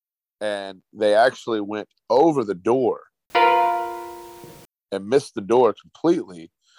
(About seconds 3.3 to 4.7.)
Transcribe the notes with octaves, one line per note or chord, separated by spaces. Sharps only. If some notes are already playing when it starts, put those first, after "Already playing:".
F4 A#4 B4 F5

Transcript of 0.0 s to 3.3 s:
and they actually went over the door